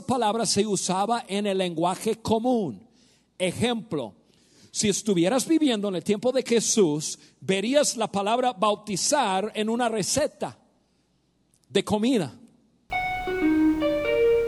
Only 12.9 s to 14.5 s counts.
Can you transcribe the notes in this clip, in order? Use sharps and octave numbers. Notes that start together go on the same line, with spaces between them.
F#5
F#4
D#4
D5
A#4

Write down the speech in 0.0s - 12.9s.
palabra se usaba en el lenguaje común. Ejemplo, si estuvieras viviendo en el tiempo de Jesús, verías la palabra bautizar en una receta de comida.